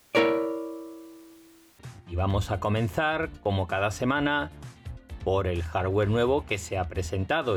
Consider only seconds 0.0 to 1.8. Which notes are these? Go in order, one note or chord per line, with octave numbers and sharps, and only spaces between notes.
E4 A#4 C#5 D5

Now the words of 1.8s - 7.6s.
Y vamos a comenzar, como cada semana, por el hardware nuevo que se ha presentado.